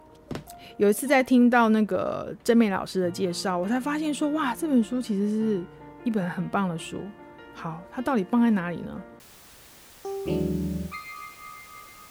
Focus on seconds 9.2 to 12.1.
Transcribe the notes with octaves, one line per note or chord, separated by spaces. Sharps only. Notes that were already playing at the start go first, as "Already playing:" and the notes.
G4
D#2 E3 F#3 G#3 D4
D6 D#6 C7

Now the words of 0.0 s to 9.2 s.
有一次在听到那个真美老师的介绍，我才发现说，哇，这本书其实是一本很棒的书。好，它到底棒在哪里呢？